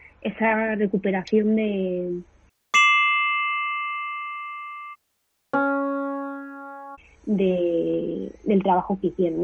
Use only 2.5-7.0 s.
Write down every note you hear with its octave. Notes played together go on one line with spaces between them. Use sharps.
D6 C7 E7 F#7
C#4